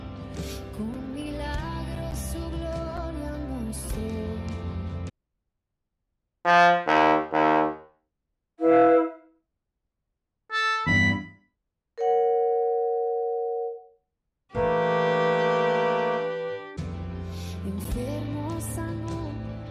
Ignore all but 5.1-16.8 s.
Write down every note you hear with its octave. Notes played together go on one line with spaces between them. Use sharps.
F3
D#2
D#2
E4 B4 F5
A4
E2 G2 B5
A#4 C#5 F#5
A#2 E3 A3 A#3 D4 G4 B4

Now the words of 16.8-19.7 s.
Enfermo sanó,